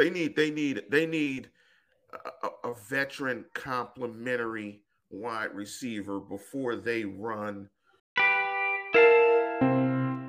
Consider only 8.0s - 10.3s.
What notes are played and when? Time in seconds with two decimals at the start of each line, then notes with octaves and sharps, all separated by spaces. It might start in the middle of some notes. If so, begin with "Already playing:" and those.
8.17 G4 B4
8.94 E4 A#4 F5 A5
9.61 C3 C4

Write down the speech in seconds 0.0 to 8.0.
They need they need they need a, a veteran complementary wide receiver before they run